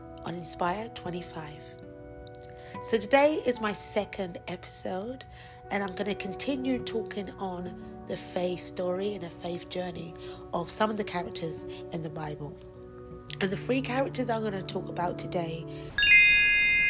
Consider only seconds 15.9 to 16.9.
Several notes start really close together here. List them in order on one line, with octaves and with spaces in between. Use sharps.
G#6 F7 D#7 C7